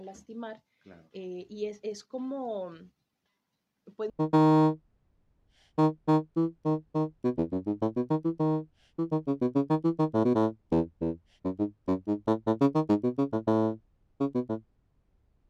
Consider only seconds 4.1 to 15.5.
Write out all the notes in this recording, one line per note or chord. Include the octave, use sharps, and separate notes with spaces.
D#3
D#3
D#3
D#3
E3
D#3
D#3
B2
E2
F#2
G#2
A2
B2
D#3
E3
D#3
E3
D#3
C#3
B2
C#3
D#3
E3
D#3
A2
B2
A2
E2
E2
F#2
G#2
F#2
G#2
A2
A2
C#3
D#3
G#2
B2
C#3
A2
A2
C#3
B2
A2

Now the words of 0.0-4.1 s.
a lastimar. Eh, y es, como, pues